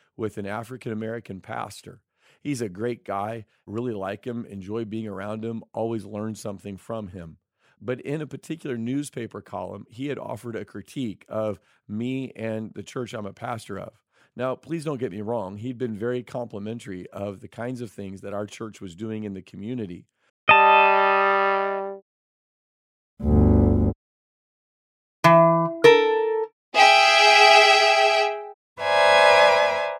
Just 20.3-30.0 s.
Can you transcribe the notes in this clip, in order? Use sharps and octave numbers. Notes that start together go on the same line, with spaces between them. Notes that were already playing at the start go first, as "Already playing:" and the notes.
G3 D#5 A5
G1 D2
E3
A4 A#4
G#4 E5 G5
B4 C5 D5 E5 G#5 A#5